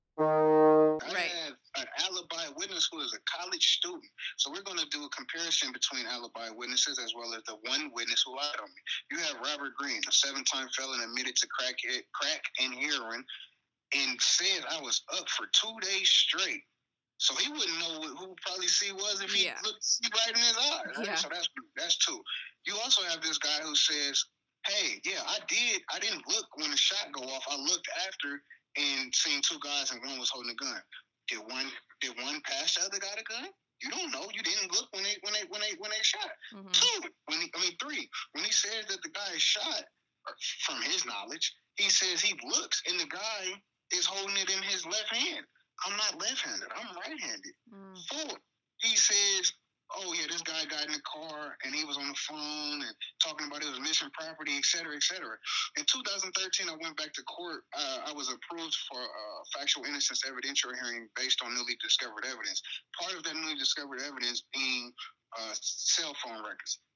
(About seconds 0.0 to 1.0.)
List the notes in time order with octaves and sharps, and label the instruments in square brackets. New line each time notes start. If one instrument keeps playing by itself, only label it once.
[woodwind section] D#3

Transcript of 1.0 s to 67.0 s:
I Right. have an alibi witness who is a college student. So we're going to do a comparison between alibi witnesses as well as the one witness who lied on me. You have Robert Green, a seven-time felon admitted to crack, eh, crack and heroin, and said I was up for two days straight. So he wouldn't know who probably C was if he Yeah. looked right in his eye. Right? Yeah. So that's that's two. You also have this guy who says, "Hey, yeah, I did. I didn't look when the shot go off. I looked after and seen two guys and one was holding a gun. Did one did one pass the other guy the gun? You don't know. You didn't look when they when they when they when they shot. Mhm. Two, when he, I mean three, when he says that the guy is shot, from his knowledge, he says he looks and the guy is holding it in his left hand. I'm not left-handed. I'm right-handed. Mm. Four, he says, "Oh yeah, this guy got in the car and he was on the phone and talking about his missing property, et cetera, et cetera." In 2013, I went back to court. Uh, I was approved for a factual innocence evidentiary hearing based on newly discovered evidence. Part of that newly discovered evidence being uh, cell phone records.